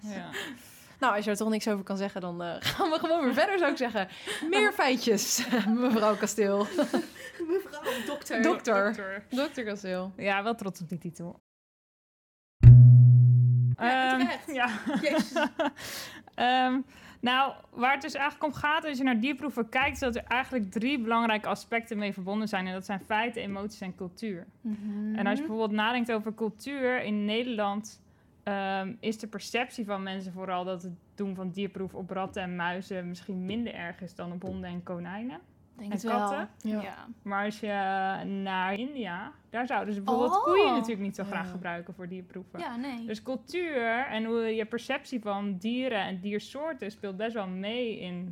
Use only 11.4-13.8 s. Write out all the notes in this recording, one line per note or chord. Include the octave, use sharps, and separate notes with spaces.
B2 A#3